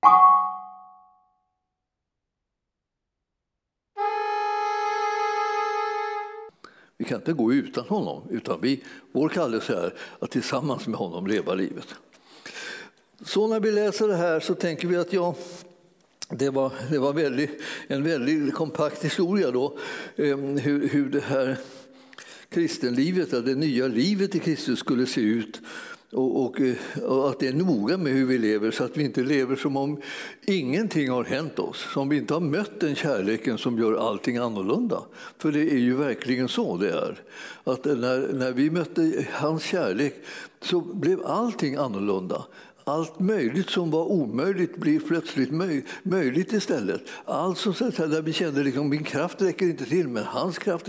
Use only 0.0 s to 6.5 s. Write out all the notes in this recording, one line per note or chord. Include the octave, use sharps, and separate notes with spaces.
F#5 G#5 C#6 D#6
G#4 A4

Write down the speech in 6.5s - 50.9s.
Vi kan inte gå utan honom, utan vi, vår kallelse är att tillsammans med honom leva livet. Så när vi läser det här så tänker vi att ja, det var, det var väldigt, en väldigt kompakt historia då, eh, hur, hur det här kristenlivet, det nya livet i Kristus skulle se ut och, och, och, att det är noga med hur vi lever så att vi inte lever som om ingenting har hänt oss. Som vi inte har mött den kärleken som gör allting annorlunda. För det är ju verkligen så det är. Att när, när vi mötte hans kärlek så blev allting annorlunda. Allt möjligt som var omöjligt blir plötsligt möj möjligt istället. Alltså så där vi kände att liksom, min kraft räcker inte till, men hans kraft